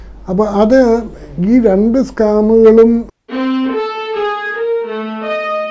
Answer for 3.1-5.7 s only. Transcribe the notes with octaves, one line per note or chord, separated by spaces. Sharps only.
C4
A4
G#4
A#4
A3
D#5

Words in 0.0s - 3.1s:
അപ്പോൾ അത് ഈ രണ്ട് സ്കാമുകളും